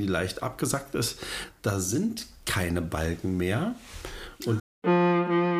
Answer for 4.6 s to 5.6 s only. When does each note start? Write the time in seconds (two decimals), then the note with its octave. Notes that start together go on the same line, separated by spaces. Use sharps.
4.85 F3
5.30 F3